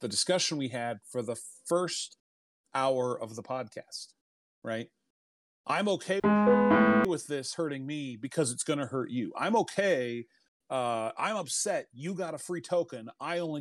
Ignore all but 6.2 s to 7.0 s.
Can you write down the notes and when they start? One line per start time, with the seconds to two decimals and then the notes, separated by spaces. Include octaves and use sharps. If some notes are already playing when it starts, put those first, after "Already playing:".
6.24 G#3
6.47 B3
6.70 A2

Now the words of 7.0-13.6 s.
with this hurting me because it's going to hurt you. I'm okay uh i'm upset. You got a free token. I only